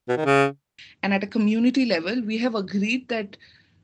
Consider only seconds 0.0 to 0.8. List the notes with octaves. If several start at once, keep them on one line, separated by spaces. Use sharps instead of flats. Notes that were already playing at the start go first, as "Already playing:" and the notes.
B2
D#3
C#3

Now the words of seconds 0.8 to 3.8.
And at a community level, we have agreed that